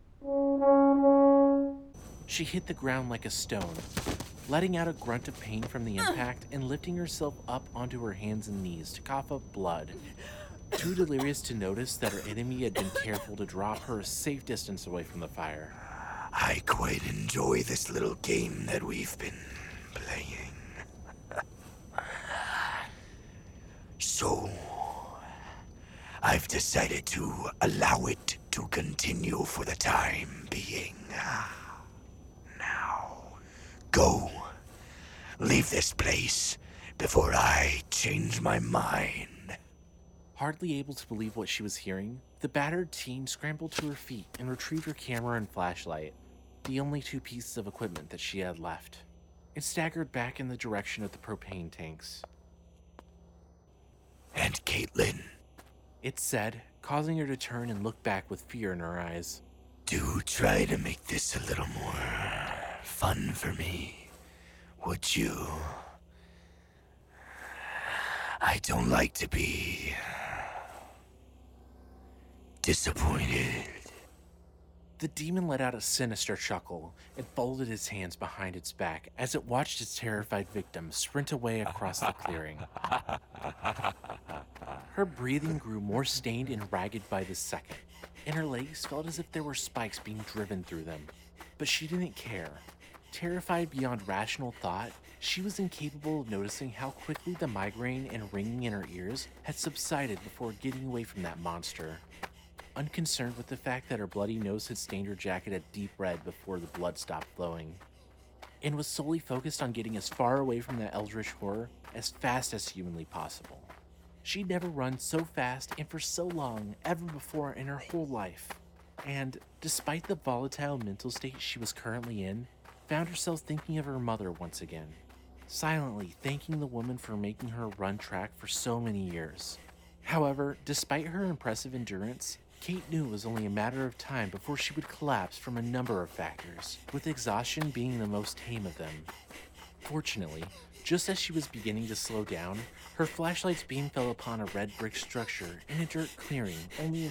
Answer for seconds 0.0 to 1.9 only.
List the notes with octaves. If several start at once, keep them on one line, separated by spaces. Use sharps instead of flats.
C#4
C#4
C#4